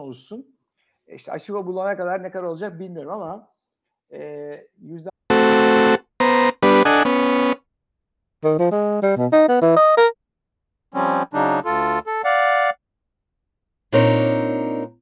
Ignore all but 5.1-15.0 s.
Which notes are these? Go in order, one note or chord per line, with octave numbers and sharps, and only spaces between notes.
A3 C4 F#4 A4
B3 C5 A#5
G3 B3 D4 B4
D4 A4 D#5 F#5 G#5
B3 C#4
D#3
F3
G#3
G3
B2
D#4
B3
E3
D#5
A#4
F3 G3 C4 C#4
C#3 F#3 D4 D#4
D2 F4 A4
A4
D5 F5 F#5
A#2 C4 D4 D#4 A#4 C#5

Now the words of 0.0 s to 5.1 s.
oluşsun. E, işte aşı bulana kadar ne kadar olacak bilmiyorum ama yüzde